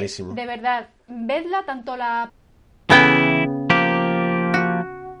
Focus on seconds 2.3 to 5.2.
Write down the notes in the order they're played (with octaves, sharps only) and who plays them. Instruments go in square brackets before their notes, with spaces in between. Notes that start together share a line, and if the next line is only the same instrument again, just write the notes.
[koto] C#3 B3 G5 [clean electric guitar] E3 E4
[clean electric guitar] F3 A#3 G4
[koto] F#4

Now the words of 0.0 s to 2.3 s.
clarísimo. De verdad, vedla tanto la.